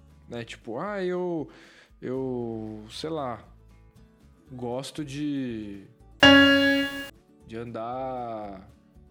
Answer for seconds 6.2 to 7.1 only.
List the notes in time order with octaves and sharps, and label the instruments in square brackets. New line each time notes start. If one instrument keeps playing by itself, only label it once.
[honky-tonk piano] C#4 G#6 F7